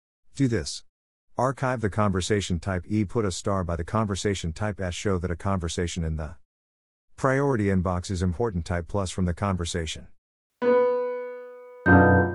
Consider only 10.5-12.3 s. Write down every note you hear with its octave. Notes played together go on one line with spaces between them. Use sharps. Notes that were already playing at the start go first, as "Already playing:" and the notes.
B3
F#2 B2 D3 D#4 F4 G6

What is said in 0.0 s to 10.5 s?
do this, archive the conversation type E, put a star by the conversation type S, show that a conversation in the priority inbox is important type plus from the conversation.